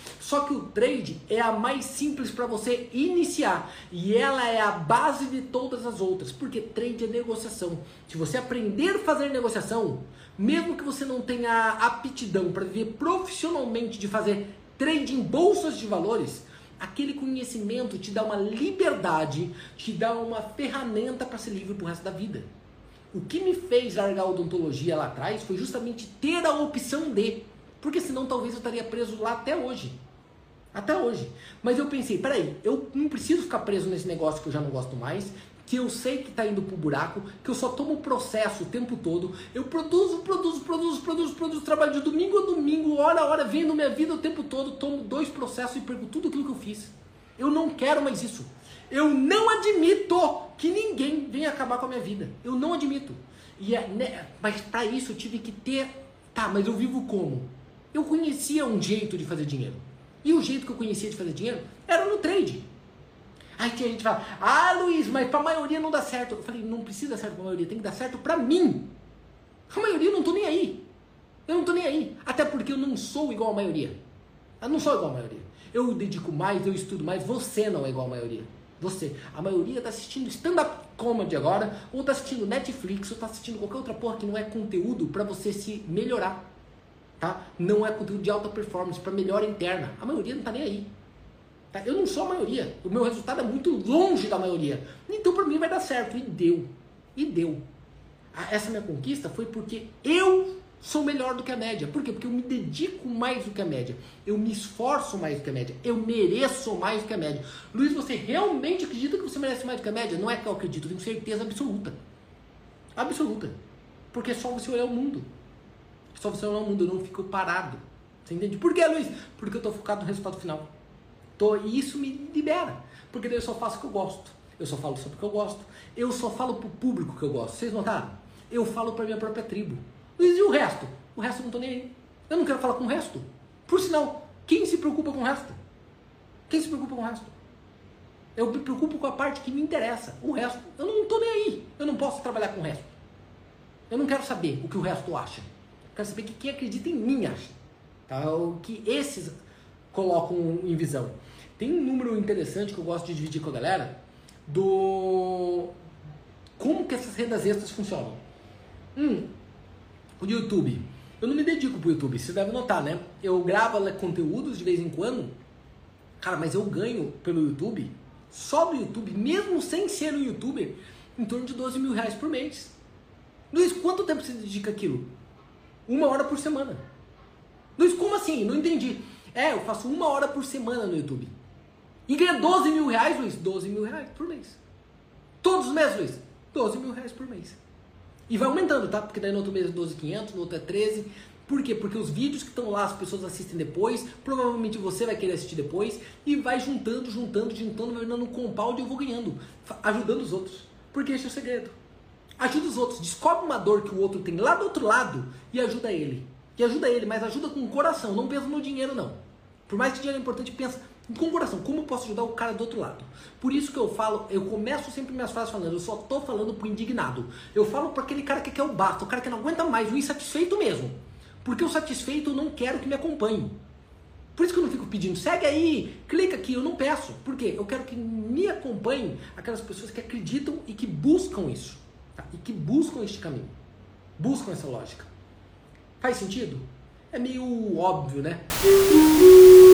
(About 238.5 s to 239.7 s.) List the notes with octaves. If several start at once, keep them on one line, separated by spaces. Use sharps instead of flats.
G4
D#4
F#4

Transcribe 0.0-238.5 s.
Só que o trade é a mais simples para você iniciar e ela é a base de todas as outras, porque trade é negociação. Se você aprender a fazer negociação, mesmo que você não tenha aptidão para viver profissionalmente de fazer trade em bolsas de valores, aquele conhecimento te dá uma liberdade, te dá uma ferramenta para ser livre pro resto da vida. O que me fez largar a odontologia lá atrás foi justamente ter a opção de, porque senão talvez eu estaria preso lá até hoje. Até hoje. Mas eu pensei, peraí, eu não preciso ficar preso nesse negócio que eu já não gosto mais, que eu sei que está indo pro buraco, que eu só tomo processo o tempo todo. Eu produzo, produzo, produzo, produzo, produzo, trabalho de domingo a domingo, hora a hora, vendo minha vida o tempo todo, tomo dois processos e perco tudo aquilo que eu fiz. Eu não quero mais isso. Eu não admito que ninguém venha acabar com a minha vida. Eu não admito. E é, né, mas para isso eu tive que ter. Tá, mas eu vivo como? Eu conhecia um jeito de fazer dinheiro. E o jeito que eu conhecia de fazer dinheiro era no trade. Aí tinha gente que fala, ah Luiz, mas pra maioria não dá certo. Eu falei, não precisa dar certo pra maioria, tem que dar certo pra mim. A maioria eu não tô nem aí. Eu não tô nem aí. Até porque eu não sou igual a maioria. Eu não sou igual a maioria. Eu dedico mais, eu estudo mais. Você não é igual a maioria. Você. A maioria tá assistindo stand-up comedy agora, ou tá assistindo Netflix, ou tá assistindo qualquer outra porra que não é conteúdo para você se melhorar tá? Não é conteúdo de alta performance, para melhora interna. A maioria não está nem aí. Tá? Eu não sou a maioria. O meu resultado é muito longe da maioria. Então para mim vai dar certo. E deu. E deu. Essa minha conquista foi porque eu sou melhor do que a média. Por quê? Porque eu me dedico mais do que a média. Eu me esforço mais do que a média. Eu mereço mais do que a média. Luiz, você realmente acredita que você merece mais do que a média? Não é que eu acredito, eu tenho certeza absoluta. Absoluta. Porque é só você olhar o mundo. Só você olhar o mundo, eu não fico parado. Você entende? Por que, Luiz? Porque eu estou focado no resultado final. Tô, e isso me libera. Porque daí eu só faço o que eu gosto. Eu só falo sobre o que eu gosto. Eu só falo pro público que eu gosto. Vocês notaram? Eu falo pra minha própria tribo. Luiz, e o resto? O resto eu não tô nem aí. Eu não quero falar com o resto. Por sinal, quem se preocupa com o resto? Quem se preocupa com o resto? Eu me preocupo com a parte que me interessa. O resto, eu não tô nem aí. Eu não posso trabalhar com o resto. Eu não quero saber o que o resto acha. Quero saber que quem acredita em mim acha. Tá? O que esses colocam em visão. Tem um número interessante que eu gosto de dividir com a galera do como que essas rendas extras funcionam. Hum, o YouTube. Eu não me dedico pro YouTube, você deve notar, né? Eu gravo conteúdos de vez em quando, cara, mas eu ganho pelo YouTube, só do YouTube, mesmo sem ser um youtuber, em torno de 12 mil reais por mês. Luiz, quanto tempo você dedica aquilo? Uma hora por semana. Luiz, como assim? Não entendi. É, eu faço uma hora por semana no YouTube. E ganha 12 mil reais, Luiz? 12 mil reais por mês. Todos os meses, Luiz? 12 mil reais por mês. E vai aumentando, tá? Porque daí no outro mês é 12,500, no outro é 13. Por quê? Porque os vídeos que estão lá, as pessoas assistem depois, provavelmente você vai querer assistir depois, e vai juntando, juntando, juntando, vai dando um compound e eu vou ganhando, ajudando os outros. Porque esse é o segredo. Ajuda os outros. Descobre uma dor que o outro tem lá do outro lado e ajuda ele. E ajuda ele, mas ajuda com o coração. Não pensa no dinheiro, não. Por mais que dinheiro é importante, pensa com o coração. Como eu posso ajudar o cara do outro lado? Por isso que eu falo, eu começo sempre minhas frases falando, eu só tô falando pro indignado. Eu falo para aquele cara que quer o basta, o cara que não aguenta mais, o insatisfeito mesmo. Porque o satisfeito eu não quero que me acompanhe. Por isso que eu não fico pedindo, segue aí, clica aqui, eu não peço. Por quê? Eu quero que me acompanhem aquelas pessoas que acreditam e que buscam isso tá? e que buscam este caminho, buscam essa lógica. Faz sentido? É meio óbvio, né?